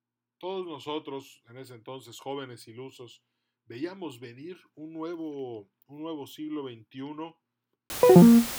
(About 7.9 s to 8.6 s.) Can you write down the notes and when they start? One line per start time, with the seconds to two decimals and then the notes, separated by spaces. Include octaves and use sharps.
8.03 B4
8.09 F#4
8.16 F3
8.22 A#3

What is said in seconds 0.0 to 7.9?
todos nosotros, en ese entonces jóvenes ilusos, veíamos venir un nuevo, un nuevo siglo XXI